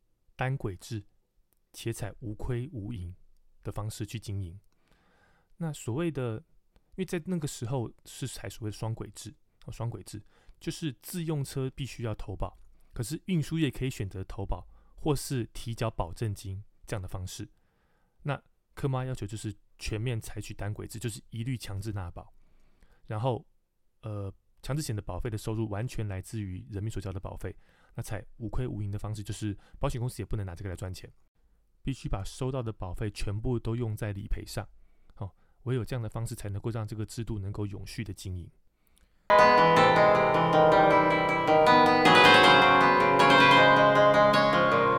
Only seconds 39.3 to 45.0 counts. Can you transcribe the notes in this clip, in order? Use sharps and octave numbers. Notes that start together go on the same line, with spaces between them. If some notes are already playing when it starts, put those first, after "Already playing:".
Already playing: G#3 B4
B3
E3
C3 A4
G#3
C3
E3
D#3
G3
E4
E4
E4
D#3
B3
B3
F#3 G#4
B4
F#3 C5
C#5
C#3 C5
C#3
B3
C#3
C#3 C#5
C5
C#3 B4
C5
G#3
G#3
G#3
G#3
G#3 C#5
F3
A#2